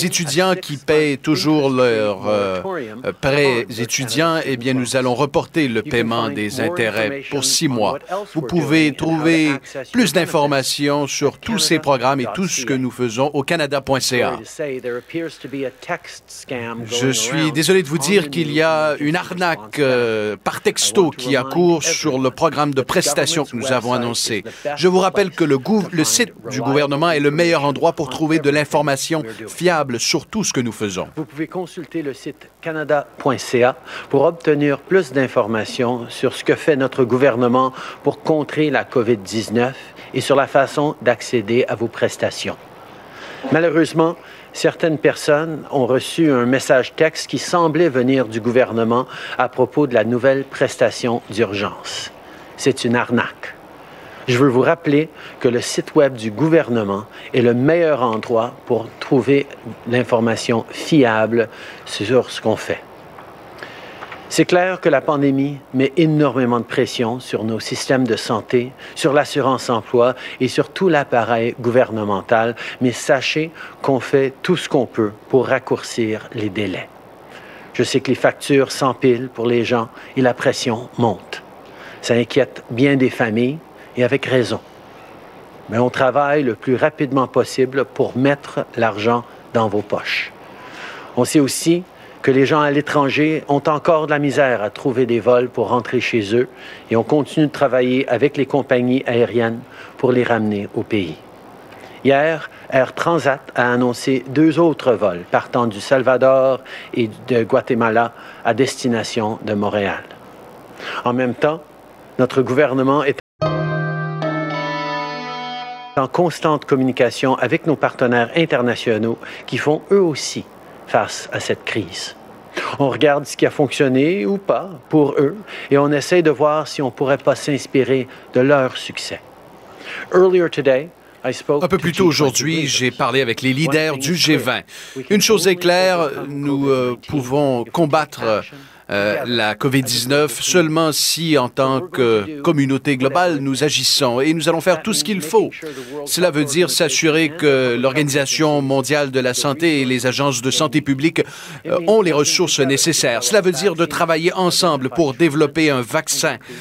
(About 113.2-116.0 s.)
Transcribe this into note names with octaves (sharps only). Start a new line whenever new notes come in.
D#3 F4 G4 C5 D#5
D4 D#4 A4
F#5 B5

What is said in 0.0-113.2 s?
étudiants qui payent toujours leurs euh, prêts étudiants, eh bien, nous allons reporter le paiement des intérêts pour six mois. Vous pouvez trouver plus d'informations sur tous ces programmes et tout ce que nous faisons au canada.ca. Je suis désolé de vous dire qu'il y a une arnaque euh, par texto qui a cours sur le programme de prestations que nous avons annoncé. Je vous rappelle que le, le site du gouvernement est le meilleur endroit pour trouver de l'information sur tout ce que nous faisons. Vous pouvez consulter le site canada.ca pour obtenir plus d'informations sur ce que fait notre gouvernement pour contrer la COVID-19 et sur la façon d'accéder à vos prestations. Malheureusement, certaines personnes ont reçu un message texte qui semblait venir du gouvernement à propos de la nouvelle prestation d'urgence. C'est une arnaque. Je veux vous rappeler que le site Web du gouvernement est le meilleur endroit pour trouver l'information fiable sur ce qu'on fait. C'est clair que la pandémie met énormément de pression sur nos systèmes de santé, sur l'assurance-emploi et sur tout l'appareil gouvernemental, mais sachez qu'on fait tout ce qu'on peut pour raccourcir les délais. Je sais que les factures s'empilent pour les gens et la pression monte. Ça inquiète bien des familles et avec raison. Mais on travaille le plus rapidement possible pour mettre l'argent dans vos poches. On sait aussi que les gens à l'étranger ont encore de la misère à trouver des vols pour rentrer chez eux et on continue de travailler avec les compagnies aériennes pour les ramener au pays. Hier, Air Transat a annoncé deux autres vols partant du Salvador et de Guatemala à destination de Montréal. En même temps, notre gouvernement est